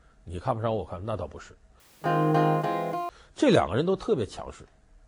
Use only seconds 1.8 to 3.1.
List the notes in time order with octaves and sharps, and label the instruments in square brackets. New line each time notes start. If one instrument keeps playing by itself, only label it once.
[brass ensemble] D#3 [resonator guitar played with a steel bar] G#3 C4 F4
[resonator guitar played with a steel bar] G#3 C4 F4
[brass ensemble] E3 [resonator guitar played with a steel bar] G#3 C4 F4
[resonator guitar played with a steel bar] F4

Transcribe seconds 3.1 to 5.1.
这两个人都特别强势。